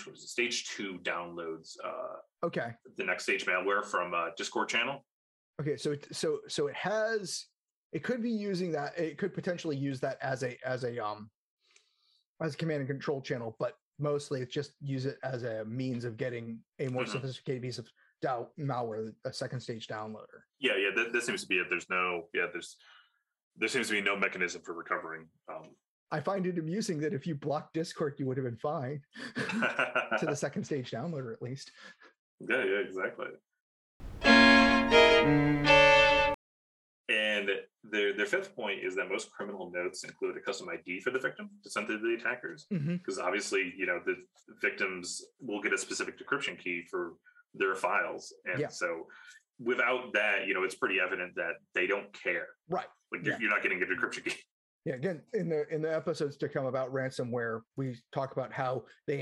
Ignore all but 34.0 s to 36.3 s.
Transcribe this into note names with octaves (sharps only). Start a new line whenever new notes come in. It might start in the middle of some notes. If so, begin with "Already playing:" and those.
A#3 C#4 F4 E5
E4 G#4 A#4 D#5 A#5
D3
D4 A4 C#5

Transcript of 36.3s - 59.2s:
And their their fifth point is that most criminal notes include a custom ID for the victim to send to the attackers, because obviously, you know, the victims will get a specific decryption key for their files, and Yeah. so without that, you know, it's pretty evident that they don't care. Right. Like you're, Yeah. you're not getting a decryption key. Yeah. Again, in the in the episodes to come about ransomware, we talk about how they